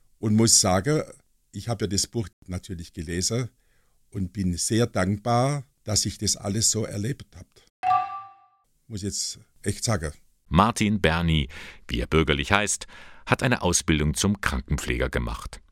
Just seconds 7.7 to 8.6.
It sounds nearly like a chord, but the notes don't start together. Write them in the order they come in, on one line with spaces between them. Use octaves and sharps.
F#5 G5 D6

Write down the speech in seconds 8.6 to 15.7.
Muss ich jetzt echt sagen. Martin Berni, wie er bürgerlich heißt, hat eine Ausbildung zum Krankenpfleger gemacht.